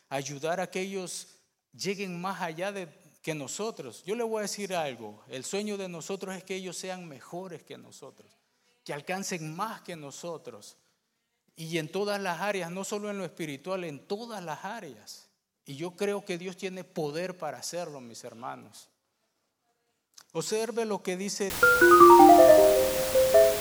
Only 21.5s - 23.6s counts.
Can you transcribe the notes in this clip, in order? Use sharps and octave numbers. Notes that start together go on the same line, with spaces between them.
B4 F6
F4 F#6
D#6
F4 D6
A#5
D#4 G5
F5
C5 E5
D#5
G4
C5
C5
C5
G#4 E5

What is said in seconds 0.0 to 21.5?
ayudar a que ellos lleguen más allá de que nosotros. Yo le voy a decir algo, el sueño de nosotros es que ellos sean mejores que nosotros, que alcancen más que nosotros. Y en todas las áreas, no solo en lo espiritual, en todas las áreas. Y yo creo que Dios tiene poder para hacerlo, mis hermanos. Observe lo que dice